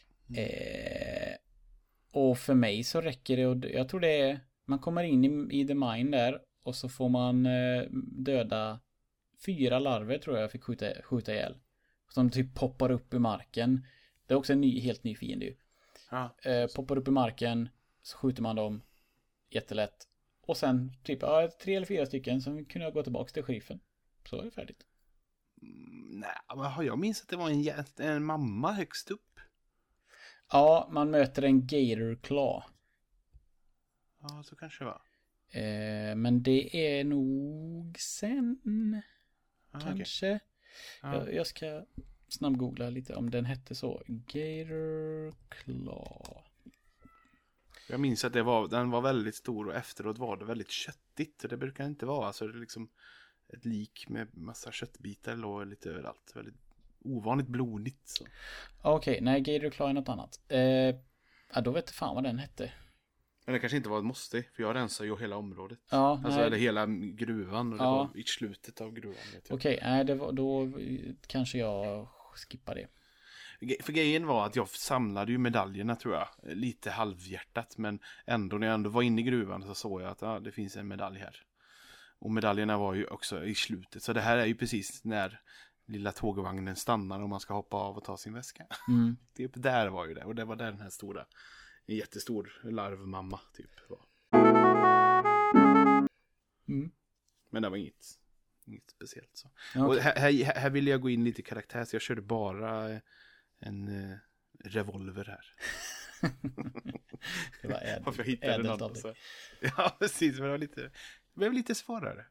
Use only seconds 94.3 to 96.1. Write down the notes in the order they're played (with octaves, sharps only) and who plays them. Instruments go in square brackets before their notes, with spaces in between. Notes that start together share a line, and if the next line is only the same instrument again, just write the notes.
[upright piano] B2 A3 E4 [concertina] G#4
[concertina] A4
A4
F#4
G#4
F#4
G#4
[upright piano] C#3 G#3 C#4 [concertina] A4
[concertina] G#4
A4
G#4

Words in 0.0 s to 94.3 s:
Eh, och för mig så räcker det och jag tror det är man kommer in i, i the mine där och så får man eh, döda fyra larver tror jag jag fick skjuta, skjuta ihjäl. Som typ poppar upp i marken. Det är också en ny, helt ny fiende ju. Ja, Eh, poppar upp i marken, så skjuter man dem jättelätt. Och sen typ ja, tre eller fyra stycken, sen kunde jag gå tillbaka till sheriffen. Så var det färdigt. Nej, men har jag minns att det var en, en mamma högst upp. Ja, man möter en Gator Claw. Ja, så kanske det var. Eh, men det är nog sen. Ah. Kanske. Ja. Jag, jag ska snabbgoogla lite om den hette så. Gator Claw. Jag minns att det var, den var väldigt stor och efteråt var det väldigt köttigt. Och det brukar inte vara. Alltså det är liksom ett lik med massa köttbitar låg lite överallt. Väldigt ovanligt blodigt. Så. Okej, nej Gator Claw är något annat. Eh, ja, då vet jag fan vad den hette. Men det kanske inte var ett måste. För jag rensade ju hela området. Ja, Alltså nej. eller hela gruvan. Och det Ja. var i slutet av gruvan. Okej, nej, det var, då kanske jag skippar det. För grejen var att jag samlade ju medaljerna tror jag. Lite halvhjärtat. Men ändå när jag ändå var inne i gruvan så såg jag att ja, det finns en medalj här. Och medaljerna var ju också i slutet. Så det här är ju precis när lilla tågvagnen stannar och man ska hoppa av och ta sin väska. Mm. Typ där var ju det. Och det var där den här stora, en jättestor larvmamma typ.